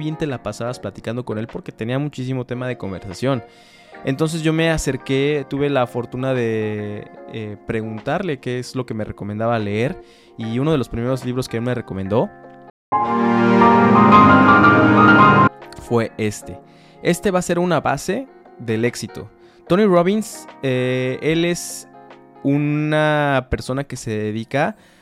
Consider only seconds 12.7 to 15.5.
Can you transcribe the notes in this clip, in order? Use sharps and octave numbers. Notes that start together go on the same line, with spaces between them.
A#2 G3 A#3 F4 G#5 C6
G2 D3 G#3 C4 A#5 D6
C6 D#6
C6 D#6
A#2 G#3 D#4 F6
D6 F6
D6 F6
D3 G3 C4 D#6
F6
C6 D#6